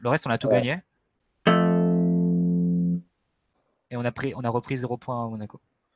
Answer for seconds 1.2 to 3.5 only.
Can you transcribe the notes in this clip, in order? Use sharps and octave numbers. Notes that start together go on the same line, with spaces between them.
F2 A3